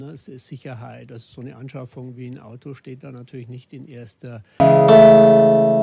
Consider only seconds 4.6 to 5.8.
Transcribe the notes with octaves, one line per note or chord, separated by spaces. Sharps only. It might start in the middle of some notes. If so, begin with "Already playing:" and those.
Already playing: C#3 E3 G#3
A3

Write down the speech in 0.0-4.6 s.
Ne? Sicherheit, also so eine Anschaffung wie ein Auto steht da natürlich nicht in erster